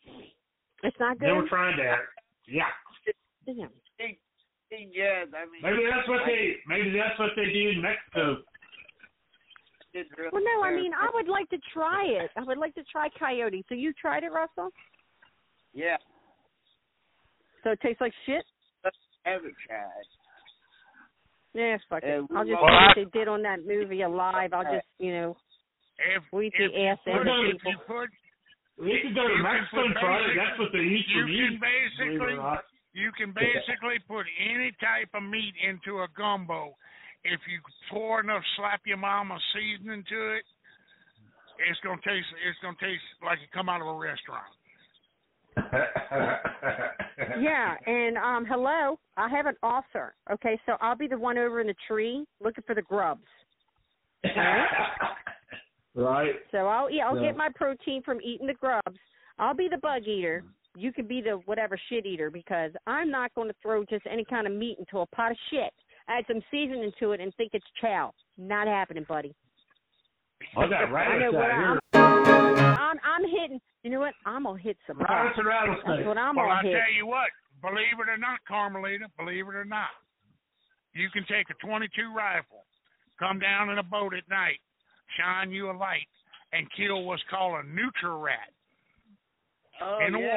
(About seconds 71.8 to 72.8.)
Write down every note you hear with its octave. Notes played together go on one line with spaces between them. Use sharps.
D#3 A#3 C#4 G#4 D#5
D#3 A#3 C#4 G#4 D#5
C#3 G#3 C#4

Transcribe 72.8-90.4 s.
I'm. I'm hitting. You know what? I'm gonna hit some. Rabbits and That's what I'm well, gonna I hit. tell you what, believe it or not, Carmelita, believe it or not, you can take a 22 rifle, come down in a boat at night, shine you a light, and kill what's called a nutria rat. Oh, In the yeah.